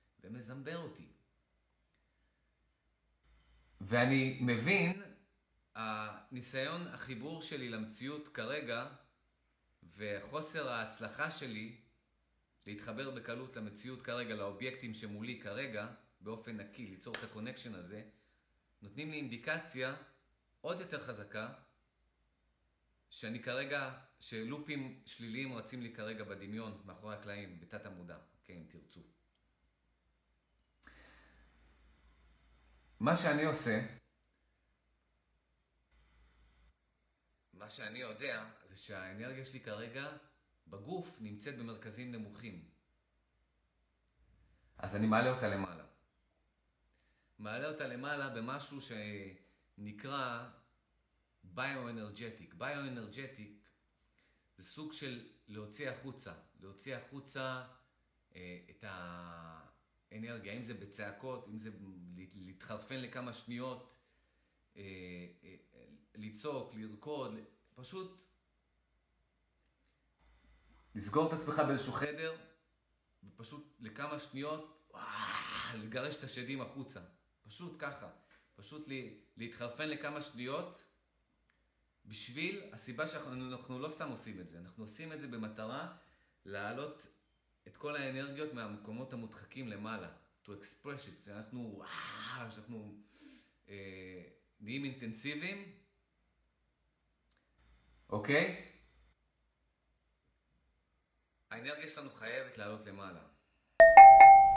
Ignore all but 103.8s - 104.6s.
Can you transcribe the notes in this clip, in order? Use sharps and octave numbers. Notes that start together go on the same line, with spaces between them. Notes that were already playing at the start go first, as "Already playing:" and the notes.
Already playing: E5
G5
G5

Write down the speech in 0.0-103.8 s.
ומזמבר אותי. ואני מבין, הניסיון החיבור שלי למציאות כרגע וחוסר ההצלחה שלי להתחבר בקלות למציאות כרגע, לאובייקטים שמולי כרגע, באופן נקי, ליצור את ה connection הזה, נותנים לי אינדיקציה עוד יותר חזקה שאני כרגע, שלופים שליליים רצים לי כרגע בדמיון, מאחורי הקלעים, בתת המודע, כן, אם תרצו. מה שאני עושה, מה שאני יודע, זה שהאנרגיה שלי כרגע בגוף נמצאת במרכזים נמוכים. אז אני מעלה אותה למעלה. מעלה אותה למעלה במשהו שנקרא ביו-אנרג'טיק. ביו-אנרג'טיק זה סוג של להוציא החוצה, להוציא החוצה אה, את האנרגיה, אם זה בצעקות, אם זה להתחרפן לכמה שניות, אה, אה, לצעוק, לרקוד, פשוט לסגור את עצמך באיזשהו חדר, ופשוט לכמה שניות, וואו, לגרש את השדים החוצה. פשוט ככה. פשוט להתחרפן לכמה שניות, בשביל הסיבה שאנחנו לא סתם עושים את זה, אנחנו עושים את זה במטרה להעלות את כל האנרגיות מהמקומות המודחקים למעלה. to express it, שאנחנו, וואו, שאנחנו אה, נהיים אינטנסיביים, אוקיי? האנרגיה שלנו חייבת לעלות למעלה.